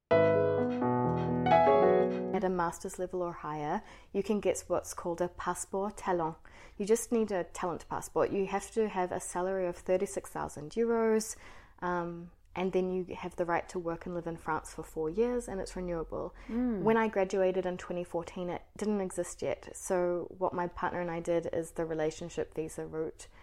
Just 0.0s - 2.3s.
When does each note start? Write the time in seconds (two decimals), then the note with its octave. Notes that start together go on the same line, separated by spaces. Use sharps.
0.11 G#1 B4 E5
0.35 G#3
0.58 B3
0.82 B2
1.05 E2
1.28 B3
1.46 F#5
1.51 B3 E5 G#5
1.66 G#4 C#5
1.74 F#3
1.82 F#4 B4
1.99 B3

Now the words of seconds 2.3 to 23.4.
at a master's level or higher, you can get what's called a passeport talent. You just need a talent passport. You have to have a salary of 36,000 euros. Um, and then you have the right to work and live in France for four years and it's renewable. Mm. When I graduated in 2014, it didn't exist yet. So, what my partner and I did is the relationship visa route.